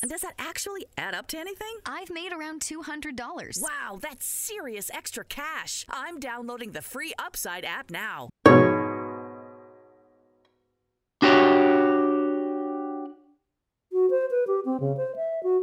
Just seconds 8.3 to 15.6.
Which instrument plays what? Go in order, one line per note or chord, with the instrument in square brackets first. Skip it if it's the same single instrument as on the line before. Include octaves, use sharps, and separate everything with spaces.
[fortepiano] G#2 B2 [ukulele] C#5
[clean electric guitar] D4 F#4 G4 C#5
[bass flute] F#4
C5
B4
G4
C4
C#3
C5
E5
F#4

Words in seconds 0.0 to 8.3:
And does that actually add up to anything? I've made around $200. Wow, that's serious extra cash. I'm downloading the free Upside app now.